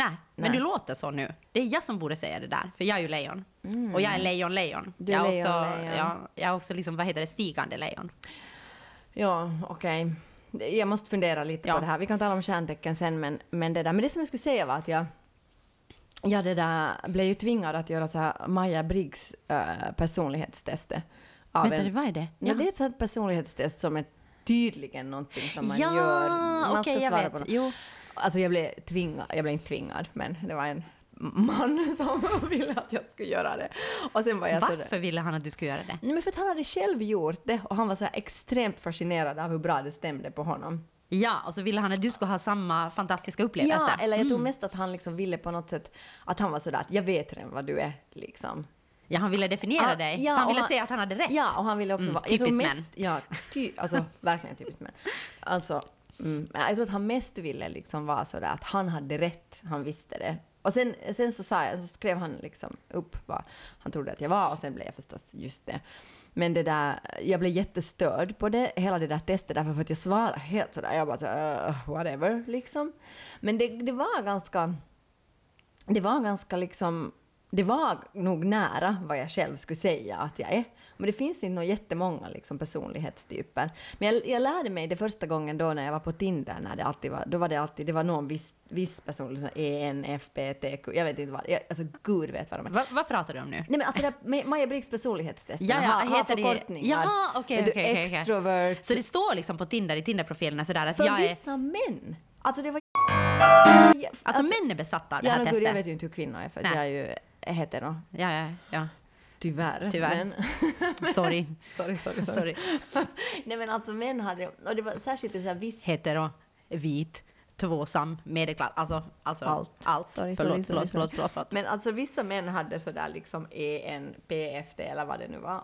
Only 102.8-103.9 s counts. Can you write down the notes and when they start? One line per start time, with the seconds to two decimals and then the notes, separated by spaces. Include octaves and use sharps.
102.95 C#6
103.08 G1
103.40 E5 G5 D6 F6
103.65 G#3 D#4 E4 F5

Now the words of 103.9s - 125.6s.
jä- Alltså, män är besatta av det ja, här gud, testet. jag vet ju inte hur kvinnor är för Nej. jag är ju hetero. Ja, ja, ja. Tyvärr. Tyvärr. Men, Sorry. sorry, sorry, Sorry. Nej men alltså män hade, och det var särskilt så här viss... Hetero, vit, tvåsam, medelklass. Alltså, alltså Allt. allt. Sorry, förlåt, sorry, förlåt, sorry, förlåt, förlåt, förlåt. Men alltså vissa män hade sådär liksom ENPFT eller vad det nu var.